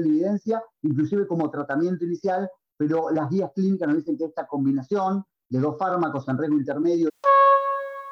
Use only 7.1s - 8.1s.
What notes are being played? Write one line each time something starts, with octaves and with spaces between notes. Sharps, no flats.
C#5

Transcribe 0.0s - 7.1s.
de evidencia, inclusive como tratamiento inicial, pero las guías clínicas nos dicen que esta combinación de dos fármacos en riesgo intermedio